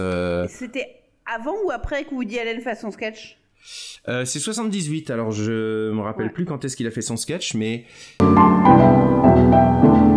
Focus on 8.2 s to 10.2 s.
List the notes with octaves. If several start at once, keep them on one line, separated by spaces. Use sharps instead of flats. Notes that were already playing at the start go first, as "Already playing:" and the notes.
Already playing: F#2 D3 A3 D6
A5 C6
C2 C3 E3 B3 D4 G5 B5
E5 G5
E2 B2 F#3 E5 G5
E5 G5
E2 D3 A3 D4